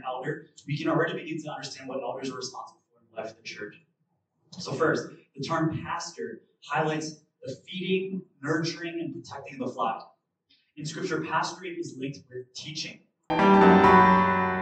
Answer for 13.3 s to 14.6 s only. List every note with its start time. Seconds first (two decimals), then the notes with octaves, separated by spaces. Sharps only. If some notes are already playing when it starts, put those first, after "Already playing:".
Already playing: A1 E3 D#4 G5 A5
13.39 G3
13.54 A5
13.61 F#2
13.84 F#3 B5